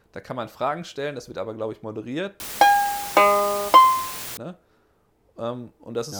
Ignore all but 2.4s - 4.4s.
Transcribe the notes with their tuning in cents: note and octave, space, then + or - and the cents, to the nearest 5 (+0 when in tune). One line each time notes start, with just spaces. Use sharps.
G#5 -40
G#3 -35
C6 -10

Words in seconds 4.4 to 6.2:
Ne? Ähm, und das ist ja.